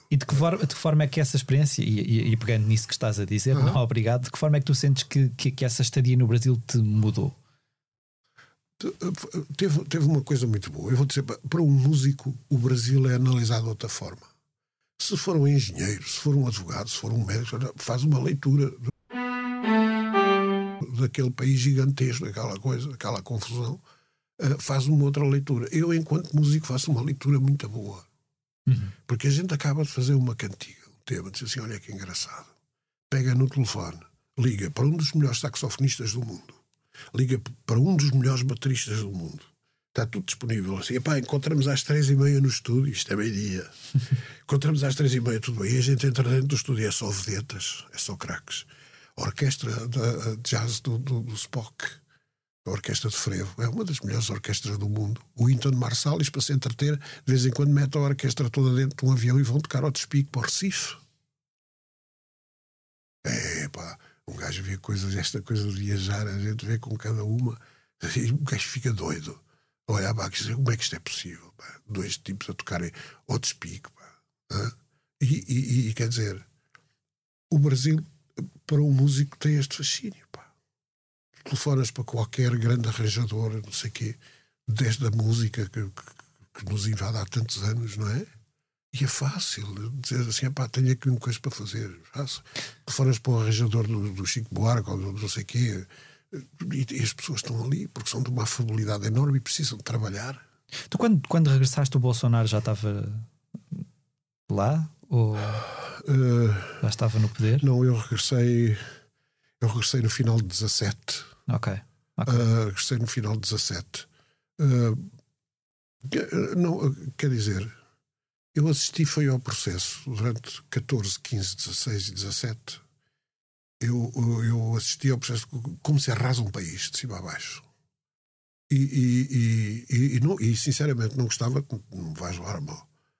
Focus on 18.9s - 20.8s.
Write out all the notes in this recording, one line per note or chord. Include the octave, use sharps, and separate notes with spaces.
B3
A3
G3 G4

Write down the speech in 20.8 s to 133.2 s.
daquele país gigantesco, daquela coisa, aquela confusão, eh, faz uma outra leitura. Eu, enquanto músico, faço uma leitura muito boa. Uhum. Porque a gente acaba de fazer uma cantiga, um tema, diz assim: olha que engraçado. Pega no telefone, liga para um dos melhores saxofonistas do mundo, liga para um dos melhores bateristas do mundo Está tudo disponível. Assim, epá, encontramos às três e meia no estúdio, isto é meio-dia. encontramos às três e meia, tudo bem. E a gente entra dentro do estúdio, é só vedetas, é só craques. A orquestra de jazz do, do, do, Spock, a orquestra de frevo, é uma das melhores orquestras do mundo. O Inton Marsalis, para se entreter, de vez em quando mete a orquestra toda dentro de um avião e vão tocar ao despique para o Recife. É, pá, um gajo vê coisas, esta coisa de viajar, a gente vê com cada uma, e o gajo fica doido aqui e como é que isto é possível? Pá? Dois tipos a tocarem ao despique. E, e, e, quer dizer, o Brasil, para um músico, tem este fascínio. Pá. Telefonas para qualquer grande arranjador, não sei o quê, desde a música que, que, que, nos invade há tantos anos, não é? E é fácil dizer assim, pá, tenho aqui uma coisa para fazer. Fácil. Telefonas para o arranjador do, do Chico Buarque ou do não sei o quê e, as pessoas estão ali porque são de uma afabilidade enorme e precisam de trabalhar. Tu, quando, quando regressaste, o Bolsonaro já estava lá? Ou uh, já estava no poder? Não, eu regressei. Eu regressei no final de 17. Ok. okay. Uh, regressei no final de 17. Uh, não, quer dizer, eu assisti foi ao processo durante 14, 15, 16 e 17 eu, eu assisti ao processo como se arrasa um país de cima a baixo. E, e, e, e, não, sinceramente não gostava, não vais levar a mal,